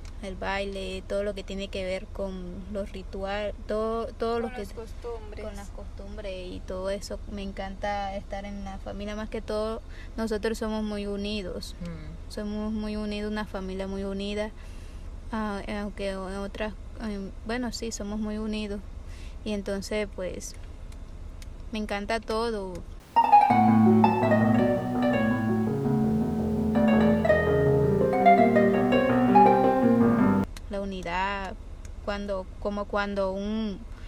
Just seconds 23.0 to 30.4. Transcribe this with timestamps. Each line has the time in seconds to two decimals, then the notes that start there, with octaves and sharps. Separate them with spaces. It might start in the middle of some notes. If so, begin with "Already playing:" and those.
23.16 A#5
23.24 A5
23.32 G#5
23.41 G5
23.50 A2 F#5
23.68 A2
23.86 F#3
24.04 F#3 A5
24.22 A2 E5
24.31 D#5
24.41 B1
24.54 C#5
24.58 F#3 D5
24.77 B1
24.95 B1
25.02 D5
25.13 A2 C#5
25.31 A2
25.49 F#3
25.67 C#3
25.85 D2
26.03 E1
26.21 D2
26.39 E1
26.56 D2
26.75 D2 D5
26.88 C#5
26.93 E1
27.00 D5
27.11 E1
27.25 E5
27.29 E1 D#5
27.47 C#3
27.66 E1
27.84 G3
28.01 C4
28.13 F#5
28.20 G3
28.26 F5
28.37 A#2 E5
28.55 G3 D#5
28.74 B1 C#5
28.92 C4 C#5
29.09 B1
29.28 G3
29.35 G#5
29.46 C4 G5
29.64 C4
29.82 A#2
30.00 G#1
30.19 G2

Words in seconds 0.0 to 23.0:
el baile todo lo que tiene que ver con los rituales todo todo lo con que las costumbres. con las costumbres y todo eso. Me encanta estar en la familia más que todo nosotros somos muy unidos. Mm. somos muy unidos una familia muy unida. Ah, aunque en otras eh, bueno sí somos muy unidos. Y entonces pues me encanta todo